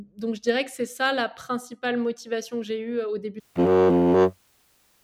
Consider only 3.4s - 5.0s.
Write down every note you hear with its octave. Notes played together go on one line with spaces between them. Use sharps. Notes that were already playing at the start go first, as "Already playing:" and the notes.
F2
F#2
F2
F#2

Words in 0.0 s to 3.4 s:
donc je dirais que c'est ça la principale motivation que j'ai eue euh, au début